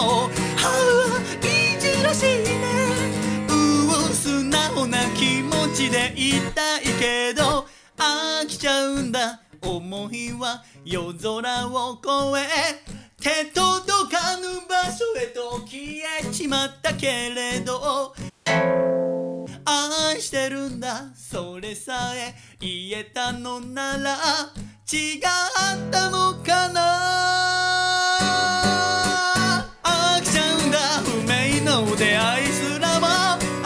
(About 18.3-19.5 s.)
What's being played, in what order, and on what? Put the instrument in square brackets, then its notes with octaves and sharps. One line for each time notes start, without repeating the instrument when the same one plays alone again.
[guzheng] E3 F3 A3 C4 C#5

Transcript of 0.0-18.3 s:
はあいじらしいね。うう素直な気持ちでいたいけど。飽きちゃうんだ。思いは夜空を越え。手届かぬ場所へと消えちまったけれど